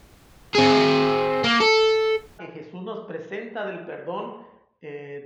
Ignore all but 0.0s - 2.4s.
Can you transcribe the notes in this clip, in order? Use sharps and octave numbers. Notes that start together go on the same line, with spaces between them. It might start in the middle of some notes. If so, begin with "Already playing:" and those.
C4 G#4
A#3
A4